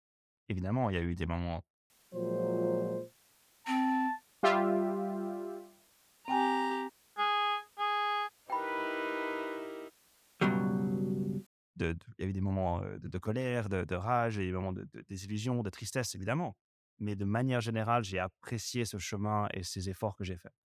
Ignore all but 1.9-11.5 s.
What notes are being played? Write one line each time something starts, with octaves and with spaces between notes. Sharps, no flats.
A#2 F3 F#3 G#3 C5
C4 A5
G3 F4 G4 E5
C4 G4 G5 G#5 A#5
G#4
G#4
D#4 E4 G4 A#4 B4 G5 B5
C#2 G2 B2 F#3 G3